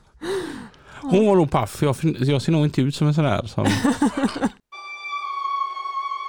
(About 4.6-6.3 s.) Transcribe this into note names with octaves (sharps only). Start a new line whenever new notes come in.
D6
C#6
C#6